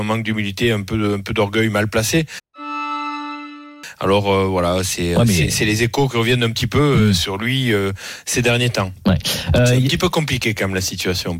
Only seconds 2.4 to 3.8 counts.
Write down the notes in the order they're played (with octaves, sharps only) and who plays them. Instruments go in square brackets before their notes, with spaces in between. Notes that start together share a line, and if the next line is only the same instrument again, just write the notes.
[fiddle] D4 [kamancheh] E6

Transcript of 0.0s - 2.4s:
manque d'humilité, un peu un peu d'orgueil mal placé.